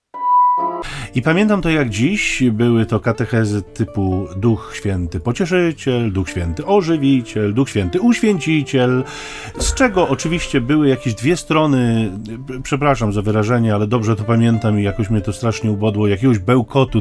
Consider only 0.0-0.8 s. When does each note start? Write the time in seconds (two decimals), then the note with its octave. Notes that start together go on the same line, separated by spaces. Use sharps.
0.14 B5
0.57 F3 G#3 E4 F4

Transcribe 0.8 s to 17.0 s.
I pamiętam to jak dziś, były to katechezy typu Duch Święty Pocieszyciel, Duch Święty Ożywiciel, Duch Święty Uświęciciel, z czego oczywiście były jakieś dwie strony, przepraszam za wyrażenie, ale dobrze to pamiętam i jakoś mnie to strasznie ubodło, jakiegoś bełkotu